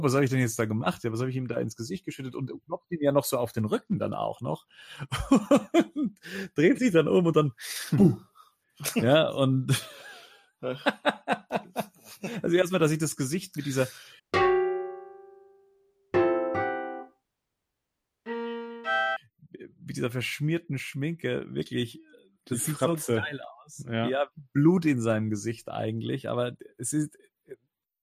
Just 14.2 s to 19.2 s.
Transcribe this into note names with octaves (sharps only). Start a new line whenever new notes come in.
F#4 G4 C#5 F5
C4 E4 F4 A4
G4 F#5
A#3
E5 G5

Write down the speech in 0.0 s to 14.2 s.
was habe ich denn jetzt da gemacht? Ja, was habe ich ihm da ins Gesicht geschüttet? Und klopft ihn ja noch so auf den Rücken dann auch noch. Und dreht sich dann um und dann, puh. Ja, und also erstmal, dass ich das Gesicht mit dieser,